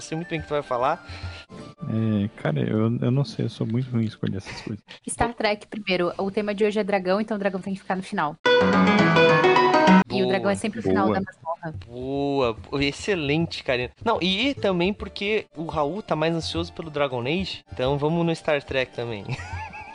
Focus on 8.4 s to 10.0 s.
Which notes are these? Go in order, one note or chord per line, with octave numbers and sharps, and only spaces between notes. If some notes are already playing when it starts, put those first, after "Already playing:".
B4
F#2
F#2
G#3
E3
B4
D#3
F#4
B5
D#4
F#3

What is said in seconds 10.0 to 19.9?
e Boa, o dragão é sempre o final boa. da masmorra. Boa, boa, excelente, Karina. Não, e também porque o Raul tá mais ansioso pelo Dragon Age, então vamos no Star Trek também.